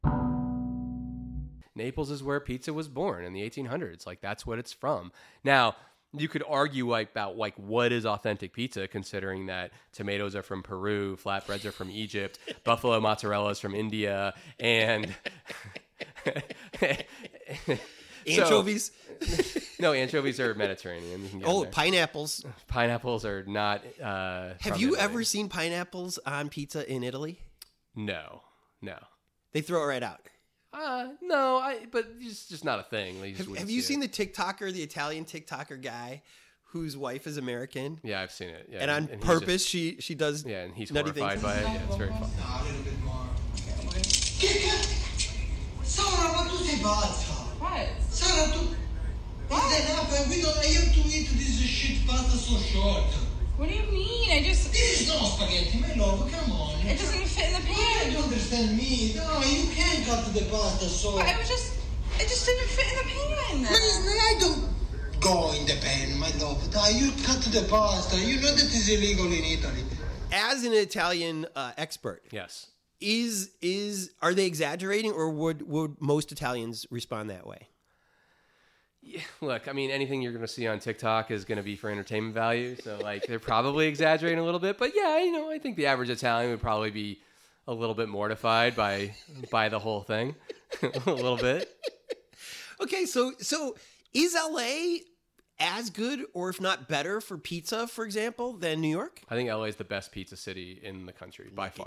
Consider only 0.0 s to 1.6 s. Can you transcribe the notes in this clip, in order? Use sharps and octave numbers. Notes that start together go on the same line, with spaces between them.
B1 D3 F#3 B3